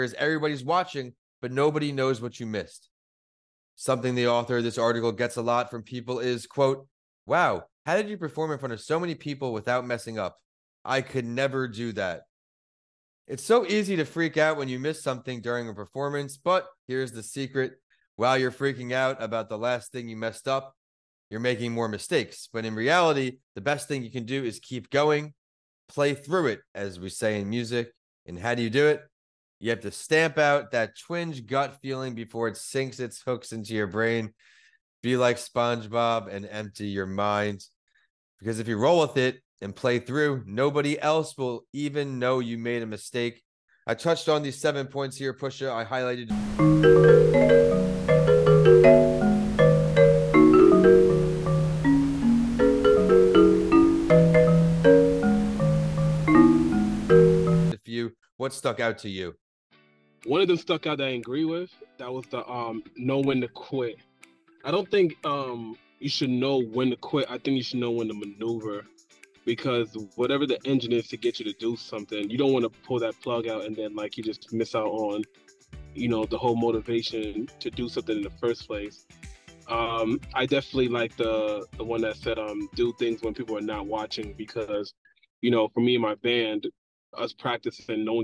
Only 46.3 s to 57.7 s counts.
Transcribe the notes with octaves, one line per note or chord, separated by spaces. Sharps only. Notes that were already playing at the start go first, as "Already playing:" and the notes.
Already playing: G#3
D#3 D#4
F#4 A#4
D#3
A#4
G#4 B4
B3 C#5
D#5
A#4 C#5
F#3
D#3 B4 D#5
G#4 B4
D#3 G#4 B4
F#4 A#4
B3 C#5 E5
G#3
D#3 B4 D#5
D#3 A#4 C#5
A#3 D#4 F#4
F#4
E4 G#4
F#3
F#4 A#4
D#3
D#3
C#4
A#3
C#4 G#4 B4
G#4 B4
F#3
F#4 A#4
F#3 E4 G#4
C#4 E4
E3 B4 D#5
B4 D#5
E3
C#4 A#4 C#5
G#3
D#3
D#3
D#4
B3 E4
G#3
E3 F#4 A#4
E3